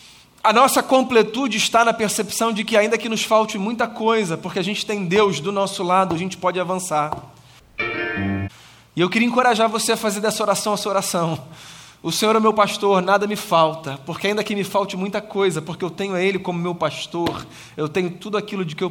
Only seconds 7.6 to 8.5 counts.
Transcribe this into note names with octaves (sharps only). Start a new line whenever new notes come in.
F4 A4 A#4 D5
D#4 F4
G2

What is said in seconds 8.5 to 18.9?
E eu queria encorajar você a fazer dessa oração a sua oração. O Senhor é meu pastor, nada me falta, porque ainda que me falte muita coisa, porque eu tenho a Ele como meu pastor, eu tenho tudo aquilo de que eu